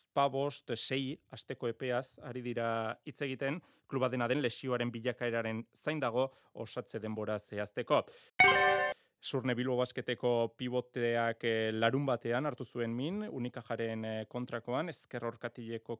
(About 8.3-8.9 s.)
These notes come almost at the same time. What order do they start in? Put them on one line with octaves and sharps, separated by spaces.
F#5 G4 C6 C5 D5